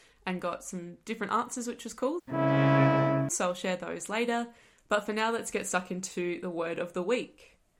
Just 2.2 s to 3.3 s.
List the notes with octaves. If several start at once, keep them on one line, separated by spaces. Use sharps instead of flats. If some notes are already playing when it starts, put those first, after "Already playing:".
C2 C#3 G#3 E4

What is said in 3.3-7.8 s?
So I'll share those later. But for now, let's get stuck into the word of the week.